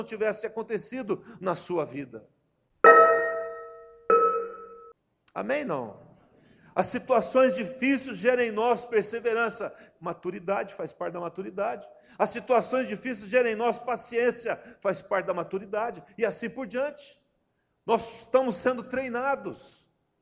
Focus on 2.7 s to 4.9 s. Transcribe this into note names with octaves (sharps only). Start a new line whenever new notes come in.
A#4 E5
A#4